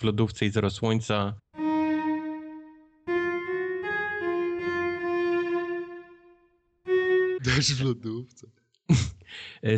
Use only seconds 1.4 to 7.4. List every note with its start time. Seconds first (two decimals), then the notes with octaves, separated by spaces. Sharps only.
1.56 D#4
3.08 F4
3.46 F#4
3.83 G#4
4.21 F4
4.59 F4
4.97 F4
6.86 F#4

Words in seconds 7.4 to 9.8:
Deszcz w lodówce. E,